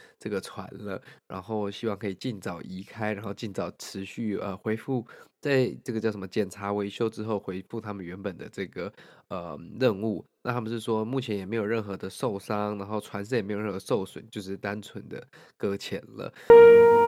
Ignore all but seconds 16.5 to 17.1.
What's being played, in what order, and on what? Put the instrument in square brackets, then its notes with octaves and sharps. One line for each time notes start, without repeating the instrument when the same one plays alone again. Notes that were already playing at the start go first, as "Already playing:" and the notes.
Already playing: [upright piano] A#4